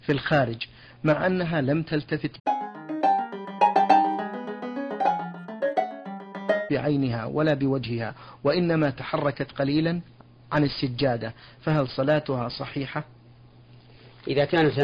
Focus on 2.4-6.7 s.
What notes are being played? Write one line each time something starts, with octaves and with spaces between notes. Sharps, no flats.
C4 F#5 G#5
G#3
D#3
D#4
G3 G5 A5
A#3
G3
G3
G3 G#5 A#5
G3 G5 A5
D#4 G5 A5
G3
G#3
B3
G#3
B3
C#4
G#3
G5
F3 F#5 G#5
F3
F3
A3
D4 C#5 D#5
A3 E5 F#5
C#4
G3
G3
G3
G#3 D#5 F5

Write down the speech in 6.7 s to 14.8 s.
بعينها ولا بوجهها وإنما تحركت قليلا عن السجادة فهل صلاتها صحيحة؟ إذا كانت